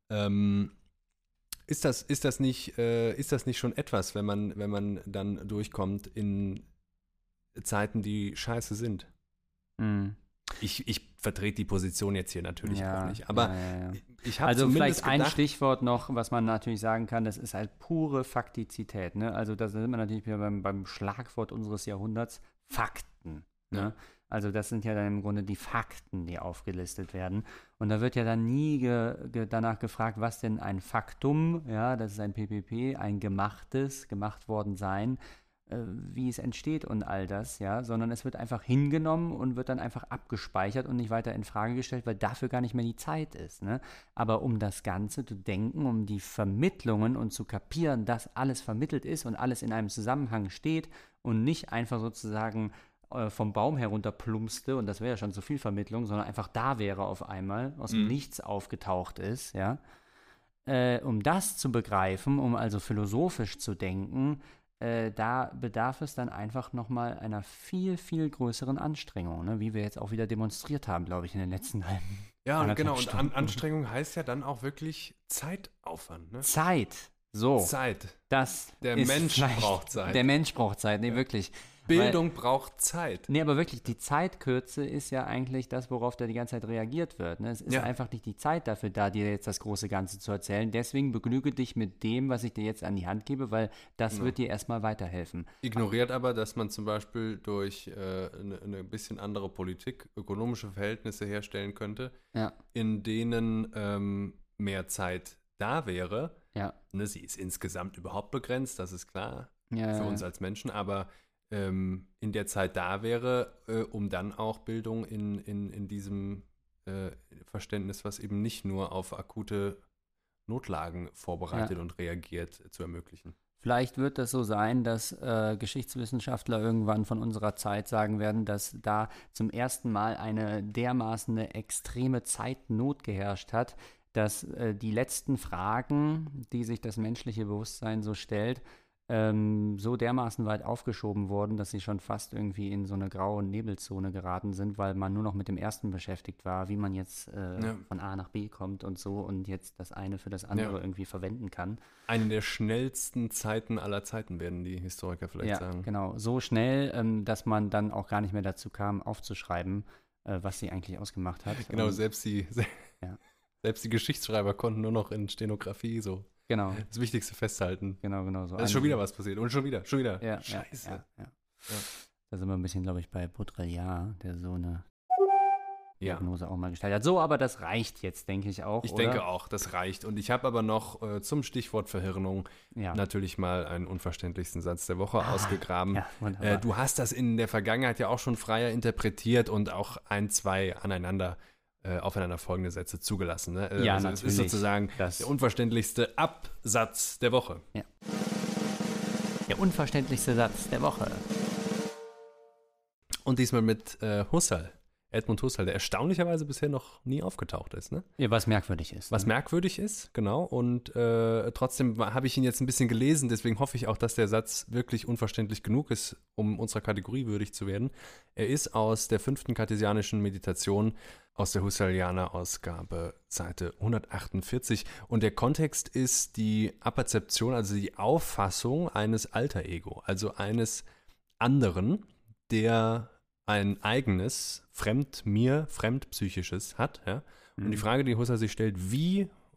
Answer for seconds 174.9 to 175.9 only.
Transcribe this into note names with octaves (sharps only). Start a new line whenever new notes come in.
F#5
G4
G5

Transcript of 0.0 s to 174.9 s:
Ähm, ist das, ist das nicht, äh, ist das nicht schon etwas, wenn man, wenn man dann durchkommt in Zeiten, die scheiße sind? Mhm. Ich, ich vertrete die Position jetzt hier natürlich ja, auch nicht. Aber ja, ja, ich habe Also vielleicht ein Stichwort noch, was man natürlich sagen kann, das ist halt pure Faktizität. Ne? Also da sind wir natürlich wieder beim, beim Schlagwort unseres Jahrhunderts, Fakten. Ne? Also das sind ja dann im Grunde die Fakten, die aufgelistet werden. Und da wird ja dann nie ge, ge, danach gefragt, was denn ein Faktum, ja, das ist ein PPP, ein gemachtes, gemacht worden sein, äh, wie es entsteht und all das, ja, sondern es wird einfach hingenommen und wird dann einfach abgespeichert und nicht weiter in Frage gestellt, weil dafür gar nicht mehr die Zeit ist. Ne? Aber um das Ganze zu denken, um die Vermittlungen und zu kapieren, dass alles vermittelt ist und alles in einem Zusammenhang steht und nicht einfach sozusagen äh, vom Baum herunter plumpste, und das wäre ja schon zu viel Vermittlung, sondern einfach da wäre auf einmal, aus dem mhm. Nichts aufgetaucht ist, ja. Äh, um das zu begreifen, um also philosophisch zu denken, äh, da bedarf es dann einfach nochmal einer viel, viel größeren Anstrengung, ne? wie wir jetzt auch wieder demonstriert haben, glaube ich, in den letzten halben Ja, genau. Und An Stunden. Anstrengung heißt ja dann auch wirklich Zeitaufwand. Ne? Zeit. So, Zeit. das Der Mensch braucht Zeit. Der Mensch braucht Zeit, nee, wirklich. Bildung braucht Zeit. Nee, aber wirklich, die Zeitkürze ist ja eigentlich das, worauf da die ganze Zeit reagiert wird. Ne? Es ist Ja. einfach nicht die Zeit dafür da, dir jetzt das große Ganze zu erzählen. Deswegen begnüge dich mit dem, was ich dir jetzt an die Hand gebe, weil das wird dir erstmal weiterhelfen. Ignoriert aber, dass man zum Beispiel durch äh, eine, eine bisschen andere Politik ökonomische Verhältnisse herstellen könnte, Ja, in denen ähm, mehr Zeit da wäre. ja. Ne, sie ist insgesamt überhaupt begrenzt, das ist klar Ja, für ja, uns ja. als Menschen, aber ähm, in der Zeit da wäre, äh, um dann auch Bildung in, in, in diesem äh, Verständnis, was eben nicht nur auf akute Notlagen vorbereitet und reagiert, zu ermöglichen. Vielleicht wird das so sein, dass äh, Geschichtswissenschaftler irgendwann von unserer Zeit sagen werden, dass da zum ersten Mal eine dermaßen eine extreme Zeitnot geherrscht hat, dass äh, die letzten Fragen, die sich das menschliche Bewusstsein so stellt, ähm, so dermaßen weit aufgeschoben wurden, dass sie schon fast irgendwie in so eine graue Nebelzone geraten sind, weil man nur noch mit dem ersten beschäftigt war, wie man jetzt äh, Ja. von A nach B kommt und so und jetzt das eine für das andere Ja. irgendwie verwenden kann. Eine der schnellsten Zeiten aller Zeiten, werden die Historiker vielleicht ja, sagen. genau. So schnell, ähm, dass man dann auch gar nicht mehr dazu kam, aufzuschreiben, äh, was sie eigentlich ausgemacht hat. Genau, Und, selbst die, Ja. selbst die Geschichtsschreiber konnten nur noch in Stenografie so genau, das Wichtigste festhalten. genau, genau so. Da ist schon wieder was passiert. Und schon wieder, schon wieder. Ja, Scheiße. Ja, ja. Da sind wir ein bisschen, glaube ich, bei Baudrillard, der so eine.